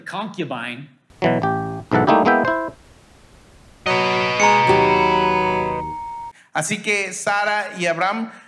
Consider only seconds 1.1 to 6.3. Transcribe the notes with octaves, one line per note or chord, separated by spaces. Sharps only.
B2 E3 F#3
A1 G4
B1 G#2 E3 A4 F#5
G3 A3 A#3 D#4 E4 G4
G#3 A#3 B3 E4 E5 G5
E4 C5
F#3 B4 D#5
G#3 A#5 C#7
D#2 F#3 G4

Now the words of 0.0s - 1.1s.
concubine.